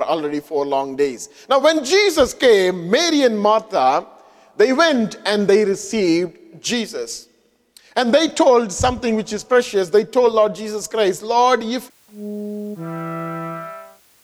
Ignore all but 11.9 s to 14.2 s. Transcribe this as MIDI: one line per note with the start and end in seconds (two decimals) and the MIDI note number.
12.11 12.72 56
12.77 13.67 52
12.77 13.94 55
12.77 13.94 76